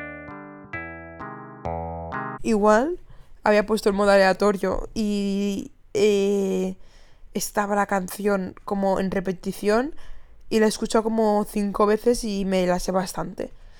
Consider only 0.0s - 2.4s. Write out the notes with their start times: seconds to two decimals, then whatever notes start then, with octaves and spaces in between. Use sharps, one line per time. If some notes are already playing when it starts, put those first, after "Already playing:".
Already playing: D#2 D4
0.28 D3 G3
0.73 E2 E4
1.20 C3 D#3 G#3
1.65 E2
2.12 C3 D#3 G#3